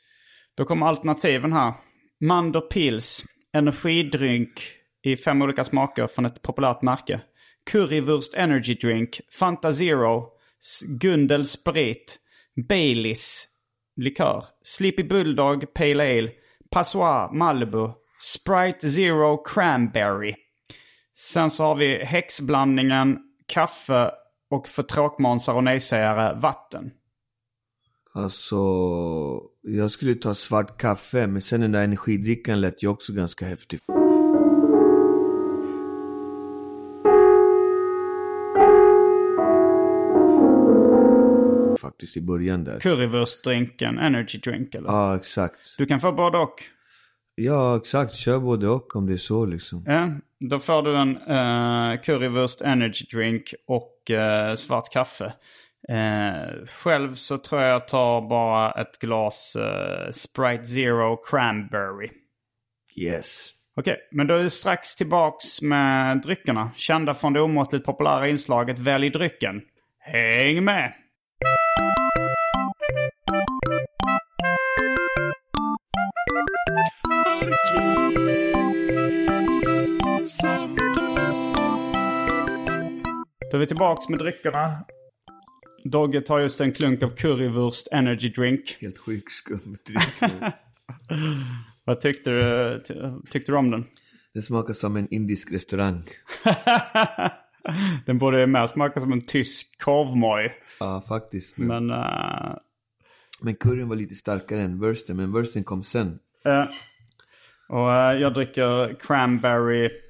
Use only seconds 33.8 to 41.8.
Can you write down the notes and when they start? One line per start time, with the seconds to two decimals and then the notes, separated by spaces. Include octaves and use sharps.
33.89 F#4
33.95 D#4 F4
34.33 D4 E4
34.63 A4
34.72 F#4 G#4
37.05 F#4 G#4
38.55 G4
38.59 F#4 G#4
39.37 E4 F#4
40.10 F#4
40.15 D#4 F4
40.37 C#4
40.41 A#3 C4
40.66 A3 B3
40.84 B3
40.92 A#3 C4